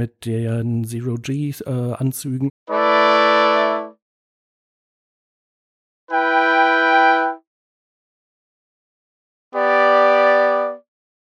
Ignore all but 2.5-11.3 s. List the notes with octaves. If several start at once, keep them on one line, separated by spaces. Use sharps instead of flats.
A3 E4 B4 D5
E4 B4 G5
B3 G4 D5